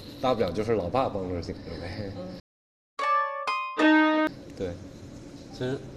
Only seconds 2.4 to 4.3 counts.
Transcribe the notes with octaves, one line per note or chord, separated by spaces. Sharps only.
C#5 D5 A5
C6 D#6
D#4 D#5 A5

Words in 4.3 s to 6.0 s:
对，其实，